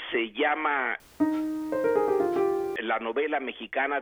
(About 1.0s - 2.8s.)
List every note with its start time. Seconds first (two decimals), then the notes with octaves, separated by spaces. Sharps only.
1.20 D#4
1.72 C5
1.84 A#4
1.95 G#4
2.08 G4
2.20 F4
2.36 G4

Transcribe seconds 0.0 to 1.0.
se llama